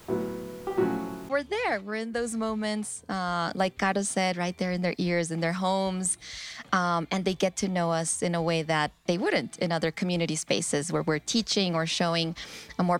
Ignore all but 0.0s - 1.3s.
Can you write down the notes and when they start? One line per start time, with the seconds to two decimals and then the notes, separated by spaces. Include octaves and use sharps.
0.08 A2 F#3 B3
0.67 G4
0.77 A2 F3 F#3 A3 C#4 F#4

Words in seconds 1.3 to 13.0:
we're there. We're in those moments, uh, like Caro said, right there in their ears, in their homes, um, and they get to know us in a way that they wouldn't in other community spaces where we're teaching or showing a more